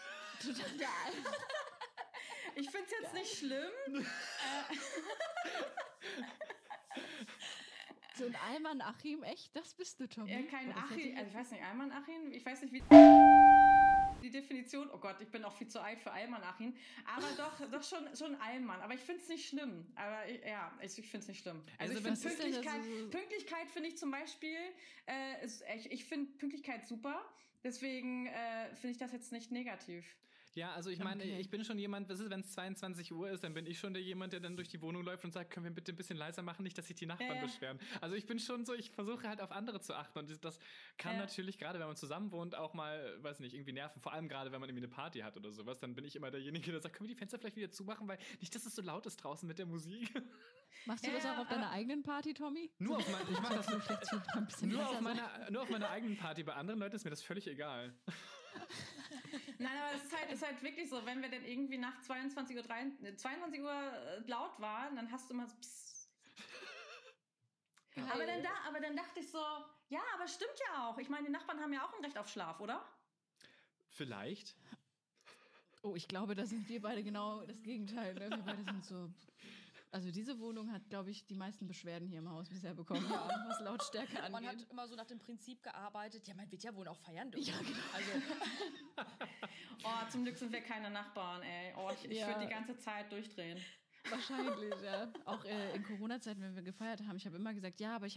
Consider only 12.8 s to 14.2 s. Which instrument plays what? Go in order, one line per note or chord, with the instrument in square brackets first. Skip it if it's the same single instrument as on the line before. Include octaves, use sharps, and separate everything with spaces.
[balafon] D4 E5 F5 [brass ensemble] G5